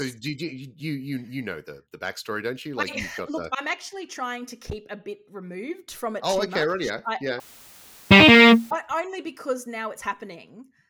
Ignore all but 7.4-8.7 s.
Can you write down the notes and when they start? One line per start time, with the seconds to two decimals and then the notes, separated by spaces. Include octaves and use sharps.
8.11 G3
8.20 D#4
8.28 A#3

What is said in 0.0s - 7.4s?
Yes. Do you, you you you know the the backstory, don't you? Like I- you've got look, the I'm actually trying to keep a bit removed from it. oh okay, much. right, yeah, I, yeah.